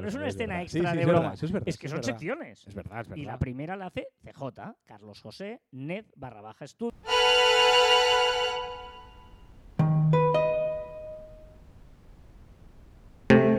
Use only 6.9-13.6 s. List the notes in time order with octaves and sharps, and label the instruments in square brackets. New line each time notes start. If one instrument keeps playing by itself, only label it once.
[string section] A4 B4 F#5 G#5 F6 F#6
[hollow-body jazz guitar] D#3
B4
D#5
[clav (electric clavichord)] C3 [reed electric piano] A3